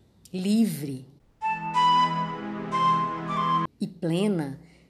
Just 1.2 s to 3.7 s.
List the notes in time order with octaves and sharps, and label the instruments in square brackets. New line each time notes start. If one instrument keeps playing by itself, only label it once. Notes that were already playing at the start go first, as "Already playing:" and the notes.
[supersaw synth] E3 G#3 B3 [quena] A5
[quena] B5
[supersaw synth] C3 E3 G#3
[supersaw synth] E3 G#3 B3 E4 [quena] C6
[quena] D6
C6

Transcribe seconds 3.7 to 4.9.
e plena,